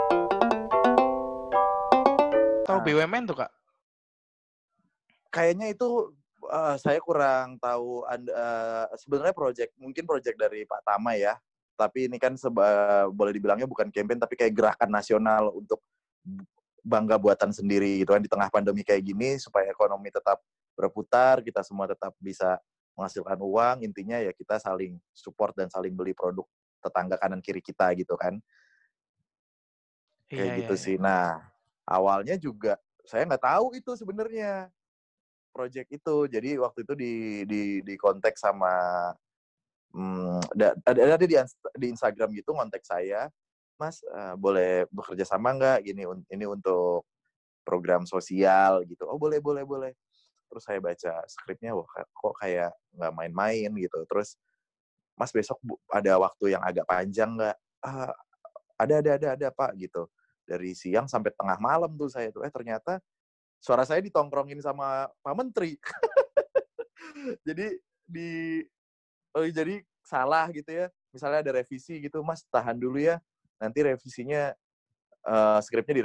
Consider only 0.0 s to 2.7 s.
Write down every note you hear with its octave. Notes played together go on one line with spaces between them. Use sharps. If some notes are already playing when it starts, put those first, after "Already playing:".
Already playing: A#4 D5 G5 B5
F3
G3
A#3
A3
G4 B4 E5 A5 C#6
B3
C4
B4 D5 G5 B5 D6
C4
C#4
D4
E4 A4 C#5